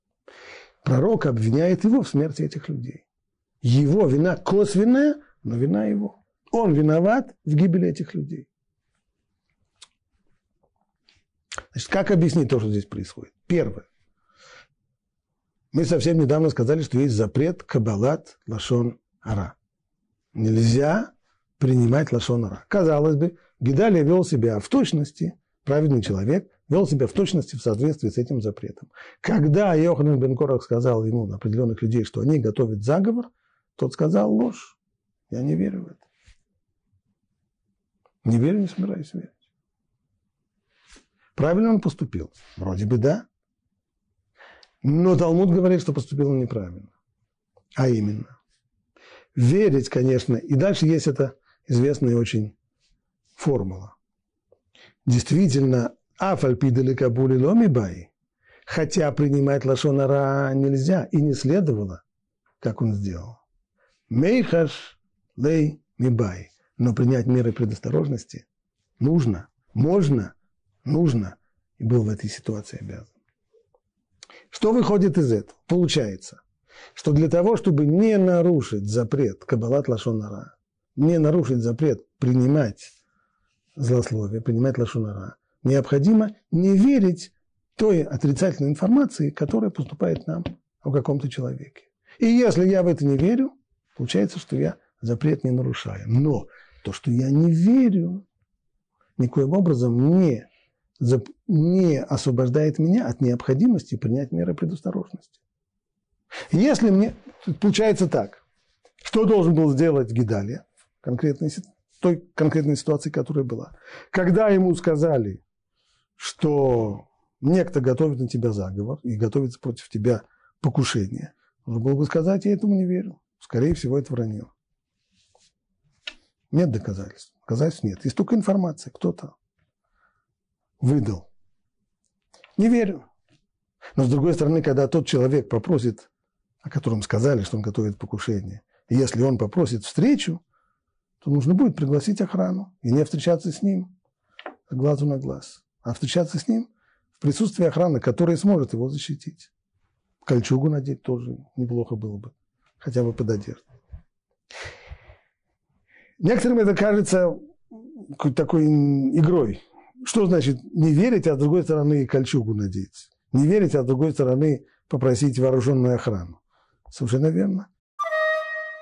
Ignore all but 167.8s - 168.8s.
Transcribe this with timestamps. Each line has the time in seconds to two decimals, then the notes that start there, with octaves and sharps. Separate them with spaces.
167.99 D6
168.05 E5
168.10 D#5